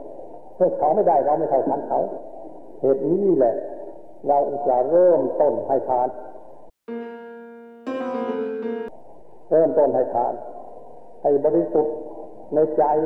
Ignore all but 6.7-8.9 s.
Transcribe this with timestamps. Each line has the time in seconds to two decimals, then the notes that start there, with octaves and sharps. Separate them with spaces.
6.88 A#3
7.87 C4
8.00 B3
8.14 A#3
8.28 A3
8.62 A#3